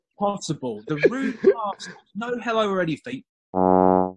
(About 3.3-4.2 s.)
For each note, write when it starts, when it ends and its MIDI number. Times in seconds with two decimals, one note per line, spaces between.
3.55 4.05 42